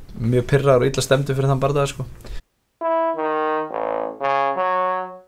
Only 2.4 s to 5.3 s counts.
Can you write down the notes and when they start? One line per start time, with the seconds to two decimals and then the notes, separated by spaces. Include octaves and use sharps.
2.81 E4
3.15 D#3
3.70 A1
4.21 C#3
4.56 F#3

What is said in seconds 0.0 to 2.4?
mjög pyrraður og illa stemdur fyrir þann barðað sko,